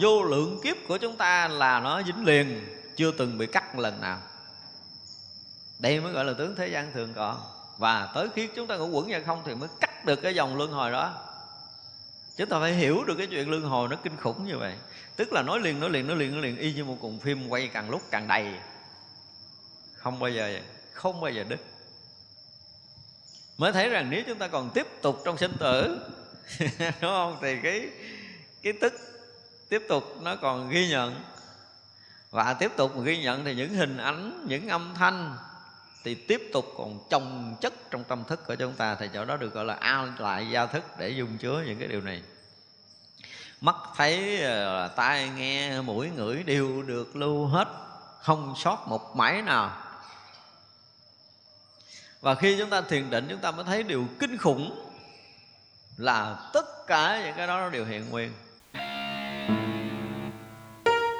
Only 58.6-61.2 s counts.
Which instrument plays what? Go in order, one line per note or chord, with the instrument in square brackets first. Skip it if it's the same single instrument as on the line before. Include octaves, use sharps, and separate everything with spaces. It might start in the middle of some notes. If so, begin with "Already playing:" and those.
[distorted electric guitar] C#2 F5
[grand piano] A2
[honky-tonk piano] A#4